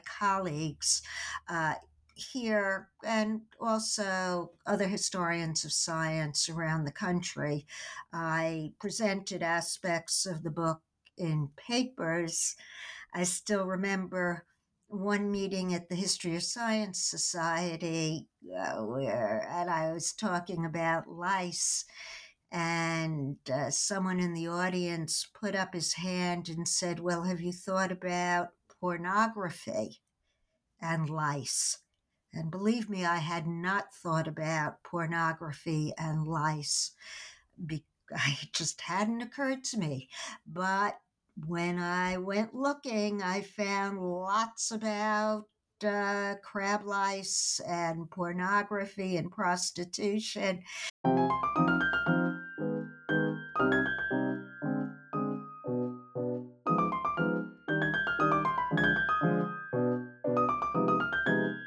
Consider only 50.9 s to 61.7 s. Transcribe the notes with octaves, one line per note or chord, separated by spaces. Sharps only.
C3 F3 C4 G5
G#5
C6
D6
F3 C4 D#4 D#6
F6
G6
F6
F3 C4 D#4 F6
D#3 G#3 B3
D#3 G#3 B3 G6
D#6
C3 G3 C4 D#4 F6
G#6
G6
G6
C3 G3 C4 D#4
D3 G#3 C4
D3 G#3 C4 D#6
B2 B3 D4
B2 B3 D4
F3 G#3 B3 D#4 D#6
D6
C6
D6
F3 G#3 B3 D#4 F6
D#3 G3 D4 G6
G#6
G6
F6
D#3 G3 D4 D#6
D6
C6
B5
D3 F3 G#3
G#6
G6
G6
D#6
D3 F3 G#3
B2 B3 D4
B2 B3 D4
D#6
D6
D6
C3 F3 G#3 B3 D#4 D#6
D#6
F6
G6
C3 F3 G#3 B3 D#4 G#6